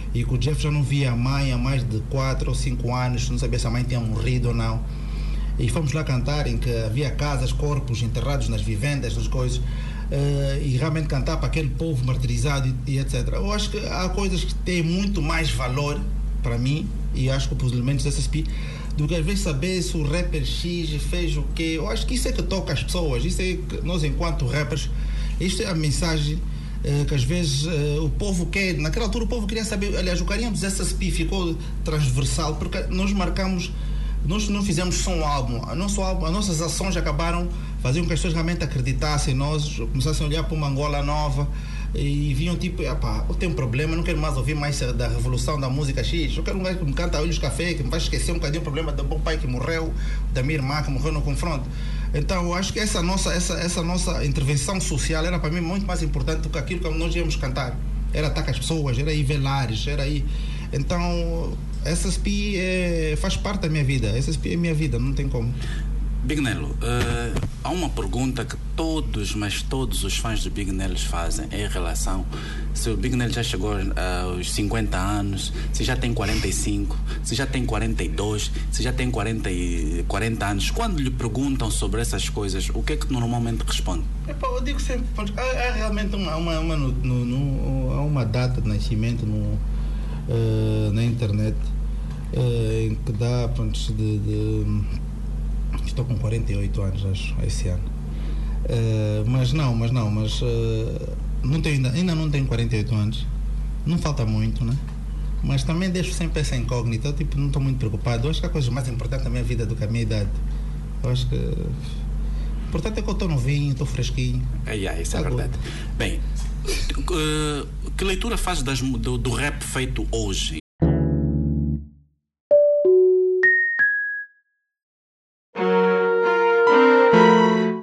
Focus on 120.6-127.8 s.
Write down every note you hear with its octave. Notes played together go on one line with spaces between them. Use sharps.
D2 C#3 E3
D5
F#4
A#6
G#6
F#3 A#4
F4
C4 D4 B5
F3 A3 F#4 B5